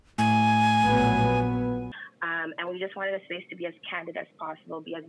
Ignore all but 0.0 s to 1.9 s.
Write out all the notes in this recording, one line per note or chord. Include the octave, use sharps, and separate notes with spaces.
A2 G#5
A#1 F#3 B3